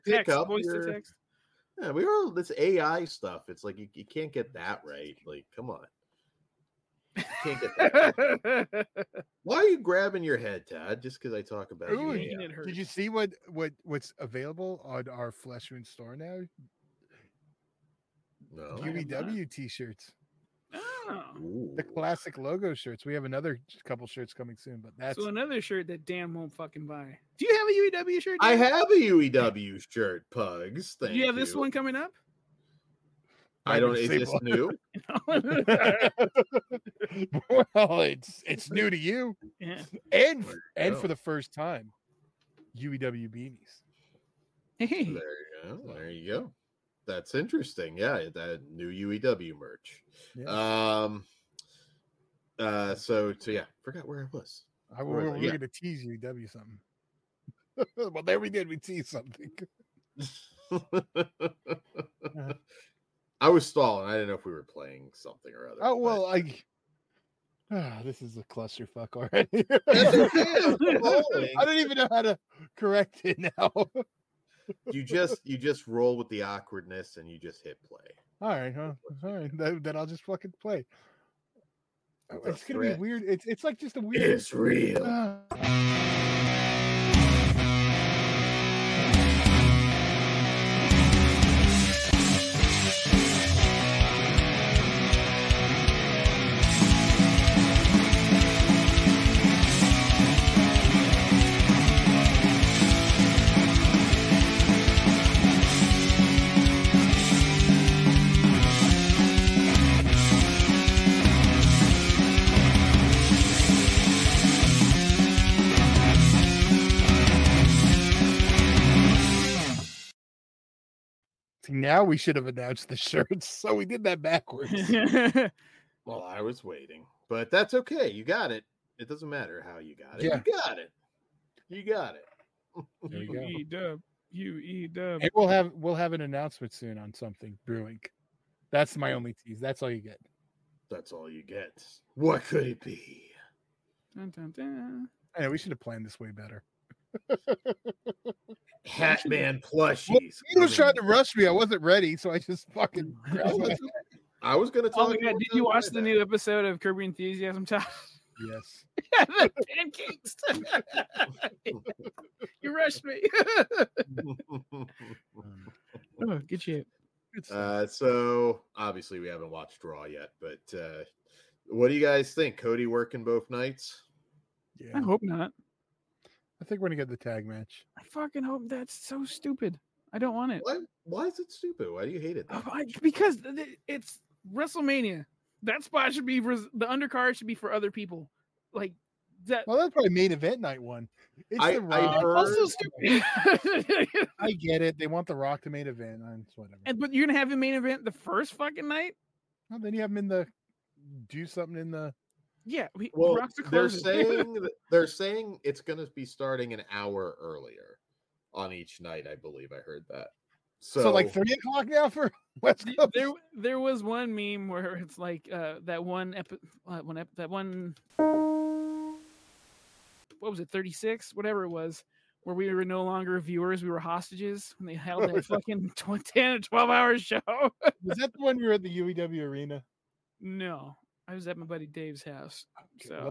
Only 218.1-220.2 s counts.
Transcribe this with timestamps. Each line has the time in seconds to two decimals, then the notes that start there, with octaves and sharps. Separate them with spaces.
218.19 D#4
218.33 D#4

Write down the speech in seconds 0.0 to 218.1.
pick text, up voice your? to text. Yeah, we all this AI stuff. It's like you, you can't get that right. Like, come on. You can't get that. Why are you grabbing your head, Todd? Just because I talk about Ooh, the Making AI? it. Did you see what what what's available on our Flesh Wound store now? No. UEW t-shirts. Oh. The classic logo shirts. We have another couple shirts coming soon, but that's So another shirt that Dan won't fucking buy. Do you have a UEW shirt? I have a UEW shirt, Pugs. Thank Do you have this one coming up? I don't. Is Same this new? well, it's it's new to you, yeah. and you and go. for the first time, UEW beanies. Hey. There you go. There you go. That's interesting. Yeah, that new UEW merch. Yeah. Um. Uh. So. So yeah. Forgot where I was. I, Where we're, is we're Yeah. gonna tease UEW something. well, there we did. We teased something. I was stalling. I didn't know if we were playing something or other. Oh but- well, I. Ah, this is a clusterfuck already. I'm stalling. I don't even know how to correct it now. you just you just roll with the awkwardness and you just hit play. All right, huh? All right, then, then I'll just fucking play. The It's gonna be weird. It's it's like just a weird. It's real. Ah. Now we should have announced the shirts, so we did that backwards. Well, I was waiting, but that's okay. You got it. It doesn't matter how you got it. Yeah. You got it. You got it. There you go. UE dub. UE dub. We'll have we'll have an announcement soon on something brewing. That's my only tease. That's all you get. That's all you get. What could it be? Dun, dun, dun. I we should have planned this way better. Hatman Well, plushies. he was trying to rush me. I wasn't ready, so I just fucking. grabbed I was going to Oh talk. my god! Did you watch the later. new episode of Curb Your Enthusiasm? Tom? yes. the pancakes. you rushed me. oh, good shit. Uh, so obviously we haven't watched Raw yet, but uh, what do you guys think? Cody working both nights? yeah. I hope not. I think we're gonna get the tag match. I fucking hope that's so stupid. I don't want it. Why? Why is it stupid? Why do you hate it? that Oh, I- because th- it's WrestleMania. That spot should be for the undercard should be for other people. Like that. Well, that's probably main event night one. It's I- the I Rock. heard- Also stupid. I get it. They want the Rock to main event. and It's whatever. and but you're gonna have the main event the first fucking night. Well, then you have them in the do something in the. Yeah, we, Well, Rock's the they're saying they're saying it's going to be starting an hour earlier on each night. I believe I heard that. So, So, like three o'clock now for West Coast. there there was one meme where it's like uh that one epi- uh, one ep- that one